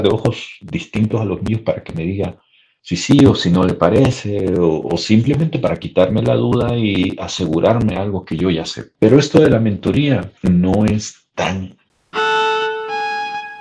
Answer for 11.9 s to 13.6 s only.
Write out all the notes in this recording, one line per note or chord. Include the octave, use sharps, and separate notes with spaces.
A4 F#5
G#5